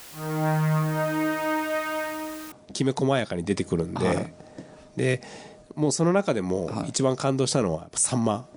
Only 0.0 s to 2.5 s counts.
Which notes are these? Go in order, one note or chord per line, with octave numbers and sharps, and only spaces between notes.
D#3
D#4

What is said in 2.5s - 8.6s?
きめ細やかに出てくるんで、はい。で、もうその中でもはい。一番感動したのは、やっぱサンマ。